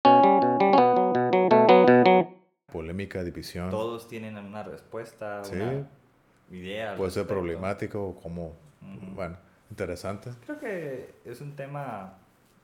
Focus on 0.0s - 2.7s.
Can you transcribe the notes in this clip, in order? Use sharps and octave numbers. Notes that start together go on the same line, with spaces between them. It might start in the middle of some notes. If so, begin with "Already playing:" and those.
B2 C#4
G3
B2
G3
C#4
B2 B3
F#3
B2
F#3
B2 A3
F#3 B3
B2
F#3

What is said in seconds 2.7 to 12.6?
Polémica, división. Todos tienen una respuesta, Sí. una idea. Puede ser problemático o como... Bueno, interesante. Creo que es un tema